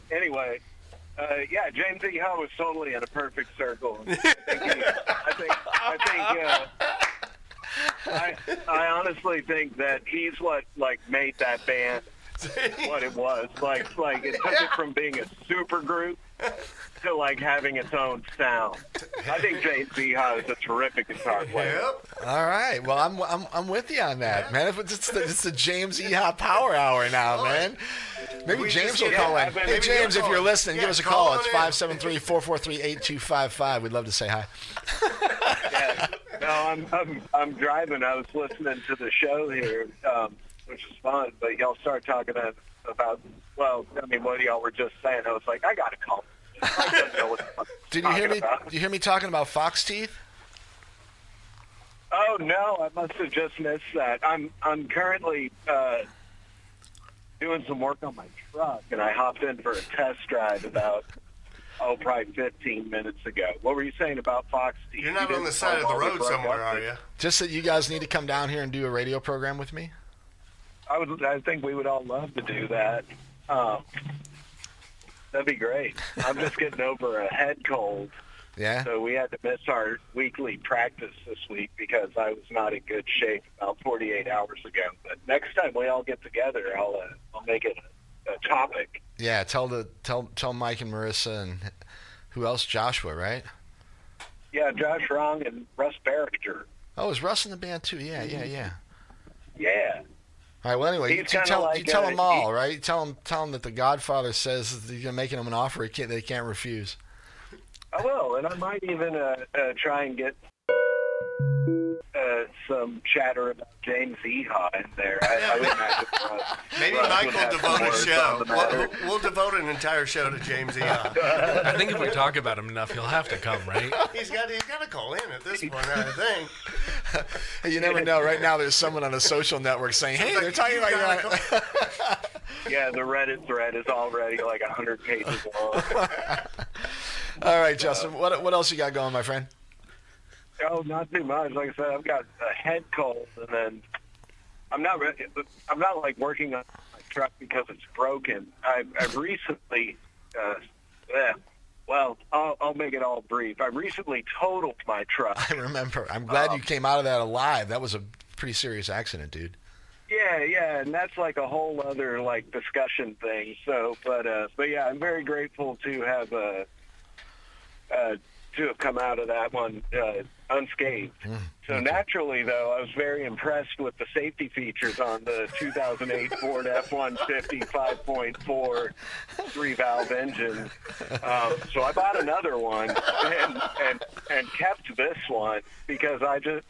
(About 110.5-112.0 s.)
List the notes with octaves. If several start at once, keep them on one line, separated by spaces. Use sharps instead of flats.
B4 C5 D5
C#3
E4